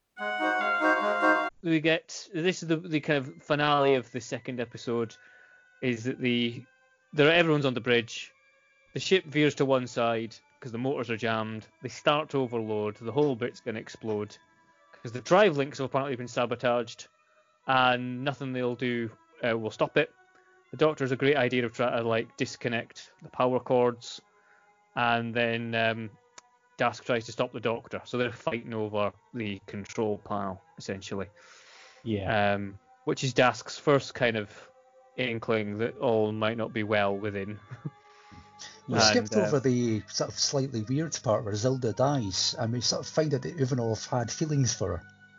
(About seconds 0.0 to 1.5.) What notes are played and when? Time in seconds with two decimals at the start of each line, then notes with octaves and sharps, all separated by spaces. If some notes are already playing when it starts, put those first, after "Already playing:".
0.19 G#3 F#5
0.39 D#4 F#4 C5
0.60 G#3 F5
0.80 D#4 F#4 C5
1.02 G#3
1.22 D#4 F#4 C5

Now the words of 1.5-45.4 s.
We get this is the, the kind of finale of the second episode is that the there everyone's on the bridge. The ship veers to one side because the motors are jammed. They start to overload. The whole bit's going to explode because the drive links have apparently been sabotaged, and nothing they'll do uh, will stop it. The Doctor has a great idea of trying to like disconnect the power cords, and then um, Dask tries to stop the Doctor. So they're fighting over the control panel essentially, Yeah. um, which is Dask's first kind of inkling that all might not be well within. We And, skipped uh, over the sort of slightly weird part where Zilda dies, and we sort of find out that Uvanov had feelings for her.